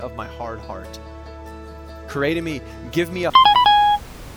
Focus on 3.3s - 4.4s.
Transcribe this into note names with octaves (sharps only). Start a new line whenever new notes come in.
C6
G#5
B5
G#5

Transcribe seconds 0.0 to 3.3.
of my hard heart. Create in me, give me a